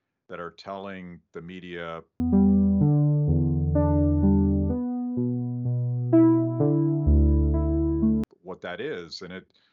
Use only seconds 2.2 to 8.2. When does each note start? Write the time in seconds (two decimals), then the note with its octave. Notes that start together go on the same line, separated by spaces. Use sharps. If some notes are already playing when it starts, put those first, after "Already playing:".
Already playing: E2 B3
2.32 G3
2.81 D3
3.28 E2
3.75 D4
4.23 G3
4.69 B3
5.17 B2
5.65 B2
6.13 E4
6.60 D3
7.06 D2
7.54 E4
8.02 A3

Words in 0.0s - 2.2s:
that are telling the media